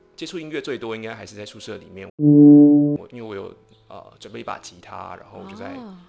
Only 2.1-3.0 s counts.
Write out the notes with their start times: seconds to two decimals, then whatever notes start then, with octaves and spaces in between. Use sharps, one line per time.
2.20 D3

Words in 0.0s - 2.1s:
接触音乐最多应该还是在宿舍里面。